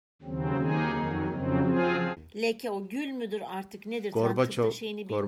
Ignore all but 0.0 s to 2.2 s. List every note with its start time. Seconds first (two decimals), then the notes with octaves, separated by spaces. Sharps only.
0.22 D#2 C#3 F#3 C4
0.56 D#2 D#3 A#3 D#4 G#4
0.92 F2 D#3 F#3
1.26 F2 C#3 F#3 C4
1.61 F3 C4 F4 G#4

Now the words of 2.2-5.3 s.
Leke o gül müdür artık nedir? Gorbaçov, şeyini bilmiyorum.